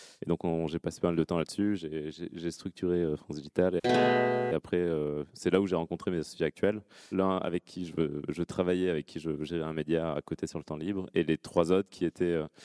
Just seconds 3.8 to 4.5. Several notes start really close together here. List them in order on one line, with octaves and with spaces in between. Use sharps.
B2 A3 G#3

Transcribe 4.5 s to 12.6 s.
après euh, c'est là où j'ai rencontré mes associés actuels, l'un avec qui je, travaillais, avec qui je gérais un média à côté sur le temps libre. Et les trois autres qui étaient, euh,